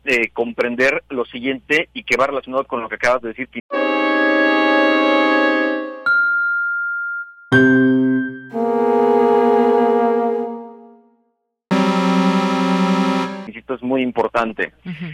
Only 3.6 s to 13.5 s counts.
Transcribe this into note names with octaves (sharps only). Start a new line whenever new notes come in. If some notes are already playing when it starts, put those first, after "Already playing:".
C4 C#4 D#4 G4 G#4 C#5
F6
C3 G6
A#3 B3 G#4
F#3 G3 C4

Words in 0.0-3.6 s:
eh, comprender lo siguiente y que va relacionado con lo que acabas de decir, que